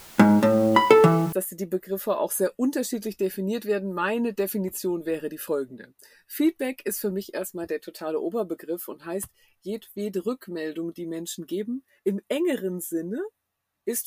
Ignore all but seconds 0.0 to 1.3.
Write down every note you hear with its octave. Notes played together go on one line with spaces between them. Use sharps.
G#2
A2
B5
A4
E3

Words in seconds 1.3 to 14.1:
dass die Begriffe auch sehr unterschiedlich definiert werden. Meine Definition wäre die folgende. Feedback ist für mich erstmal der totale Oberbegriff und heißt jedwede Rückmeldung, die Menschen geben, im engeren Sinne ist